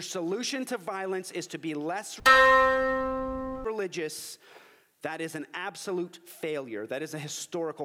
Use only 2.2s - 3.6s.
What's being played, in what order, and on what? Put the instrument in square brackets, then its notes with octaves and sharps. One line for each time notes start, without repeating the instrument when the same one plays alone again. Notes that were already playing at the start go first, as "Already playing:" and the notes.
[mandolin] C4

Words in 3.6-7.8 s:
religious, that is an absolute failure. That is a historical